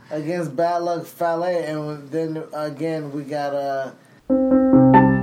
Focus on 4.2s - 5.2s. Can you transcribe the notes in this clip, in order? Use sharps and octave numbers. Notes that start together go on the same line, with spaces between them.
C4
C4
C3
G3 A5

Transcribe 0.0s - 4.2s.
against Bad Luck Fale, and then again we got uh,